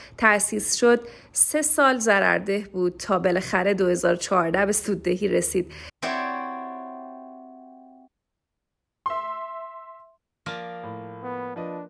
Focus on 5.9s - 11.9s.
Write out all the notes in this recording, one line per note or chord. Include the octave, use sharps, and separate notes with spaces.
C4 E4 F#4 G4 C#5 D5
E5 C6
F3 A#3 D5
A2
B3
F3 D4 B4 D#5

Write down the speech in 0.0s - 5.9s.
تأسیس شد سه سال ضررده بود تا بالاخره 2014 به سوددهی رسید.